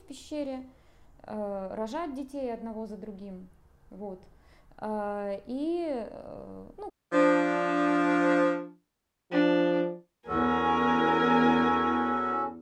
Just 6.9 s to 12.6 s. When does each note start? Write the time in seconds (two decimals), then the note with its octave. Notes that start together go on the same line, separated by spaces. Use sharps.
7.13 F3 D4
9.32 F3 D4
10.28 E2 C#4 F#4 A4 A#4 G#5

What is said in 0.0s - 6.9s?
в пещере, э, рожать детей одного за другим, вот, и, ну,